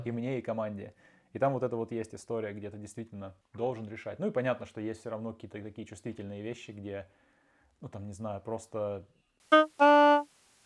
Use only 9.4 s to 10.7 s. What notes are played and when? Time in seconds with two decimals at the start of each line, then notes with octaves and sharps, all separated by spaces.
9.52 D#4
9.81 D4